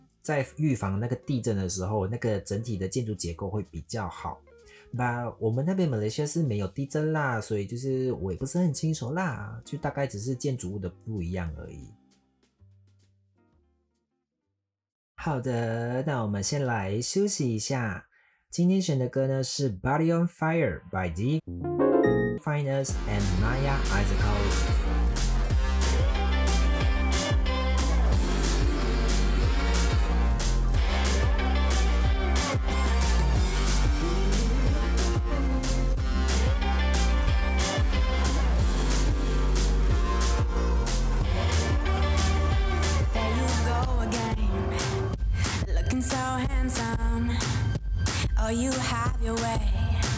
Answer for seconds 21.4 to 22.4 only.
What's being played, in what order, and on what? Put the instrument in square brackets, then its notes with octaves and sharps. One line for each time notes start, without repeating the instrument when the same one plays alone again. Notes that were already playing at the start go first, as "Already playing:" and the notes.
[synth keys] F2
D3 F4
C#4 D#4 F#4 G#4 C5 C#5
C#4 E4 F4 A4 C5 F5
A1 B2 F#3 A#3 G#4 A#6